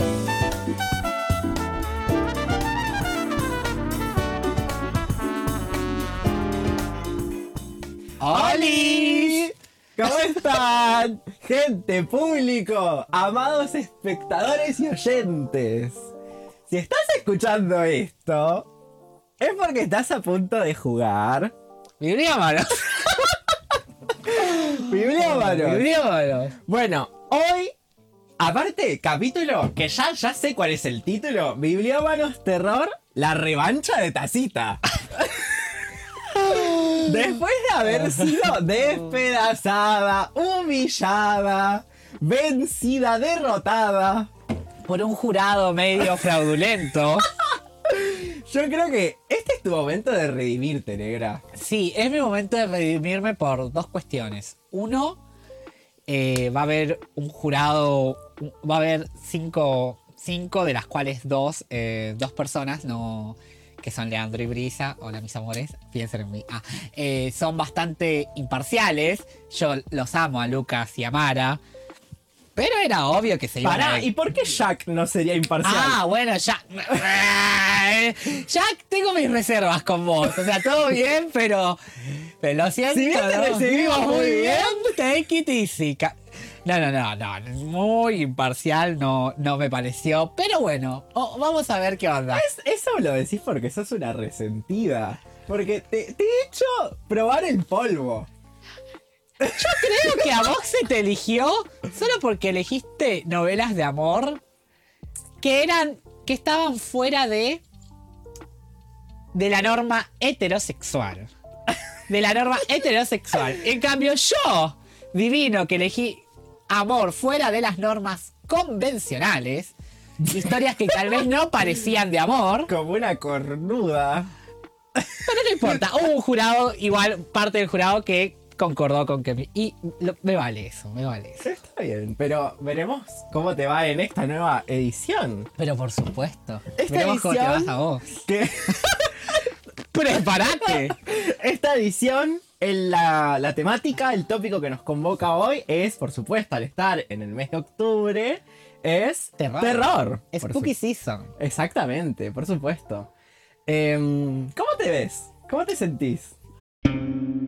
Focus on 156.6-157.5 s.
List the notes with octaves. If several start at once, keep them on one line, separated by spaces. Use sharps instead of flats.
C3 C4 C#4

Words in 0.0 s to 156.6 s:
¡Holi! ¿Cómo están? Gente, público, amados espectadores y oyentes. Si estás escuchando esto, es porque estás a punto de jugar. Bibliómanos. Bibliómanos. Bibliómanos. Bueno, hoy, aparte, capítulo que ya, ya sé cuál es el título: Bibliómanos Terror, la revancha de Tacita. Después de haber sido despedazada, humillada, vencida, derrotada por un jurado medio fraudulento. Yo creo que este es tu momento de redimirte, negra. Sí, es mi momento de redimirme por dos cuestiones. Uno, eh, va a haber un jurado, va a haber cinco, cinco de las cuales dos, eh, dos personas, no, que son Leandro y Brisa, hola mis amores, piensen en mí, ah, eh, son bastante imparciales. Yo los amo a Lucas y a Mara. Pero era obvio que se iban Pará, a... ¿y por qué Jack no sería imparcial? Ah, bueno, Jack. Jack, tengo mis reservas con vos. O sea, todo bien, pero. Pero lo siento. Si bien te ¿no? recibimos muy bien. Take it easy. No, no, no, no. Muy imparcial no, no me pareció. Pero bueno, oh, vamos a ver qué onda. Es- eso lo decís porque sos una resentida. Porque te, te he hecho probar el polvo. Creo que a vos se te eligió solo porque elegiste novelas de amor que eran. que estaban fuera de. de la norma heterosexual. De la norma heterosexual. En cambio, yo, divino, que elegí amor fuera de las normas convencionales. Historias que tal vez no parecían de amor. Como una cornuda. Pero no importa. Hubo un jurado, igual parte del jurado que concordó con que... me- y lo- me vale eso, me vale eso. Está bien, pero veremos cómo te va en esta nueva edición. Pero por supuesto. Esta Veremos cómo te vas a vos. Que ¡Prepárate! esta edición, en la, la temática, el tópico que nos convoca hoy es, por supuesto, al estar en el mes de octubre, es Terror. terror. Por Spooky su- Season. Exactamente, por supuesto. Em, ¿Cómo te ves? ¿Cómo te sentís?